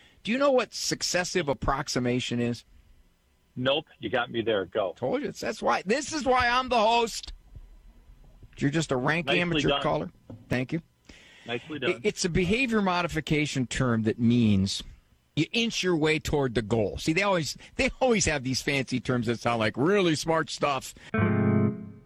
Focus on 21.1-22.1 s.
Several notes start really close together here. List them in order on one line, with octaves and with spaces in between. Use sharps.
A3 G#2 F3 G#3 C3